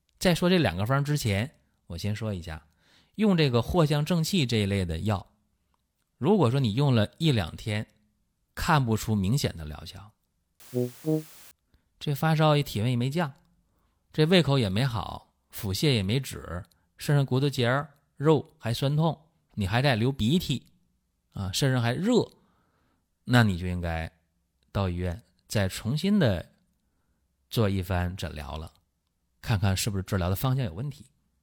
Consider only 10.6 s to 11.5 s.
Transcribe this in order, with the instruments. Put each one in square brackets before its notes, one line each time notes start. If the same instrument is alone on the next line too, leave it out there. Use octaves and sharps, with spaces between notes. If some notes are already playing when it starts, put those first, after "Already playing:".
[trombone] B2
D#3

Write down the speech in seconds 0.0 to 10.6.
在说这两个方之前，我先说一下，用这个藿香正气这一类的药，如果说你用了一两天，看不出明显的疗效，